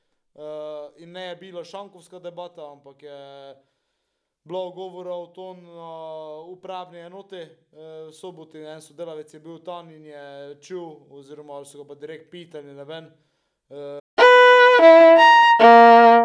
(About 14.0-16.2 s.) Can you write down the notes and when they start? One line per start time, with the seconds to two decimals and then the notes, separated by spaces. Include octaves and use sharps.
14.19 B4
14.82 E4
15.17 A#5
15.60 A#3